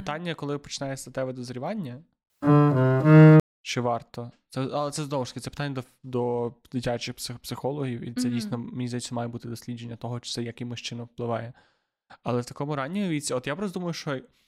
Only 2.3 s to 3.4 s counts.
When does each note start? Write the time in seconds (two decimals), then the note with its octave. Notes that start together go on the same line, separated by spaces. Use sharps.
2.44 D3
2.73 C3
3.03 D#3